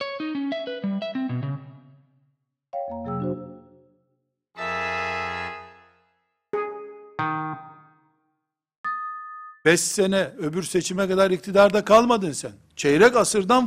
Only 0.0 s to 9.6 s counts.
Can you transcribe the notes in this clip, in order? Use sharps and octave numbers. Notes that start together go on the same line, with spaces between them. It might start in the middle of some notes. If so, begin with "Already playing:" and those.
C#5
D#4
C#4
E5
B4
G3
E5
C4
B2
C#3
C#5 F5 G5
F2 A#3 A#5
C3 F#3 G#4 G5 E6
D4 F#4 C5
F2 G#4 A#4 E5 A5 E6
G#4
D#3
D#6 A6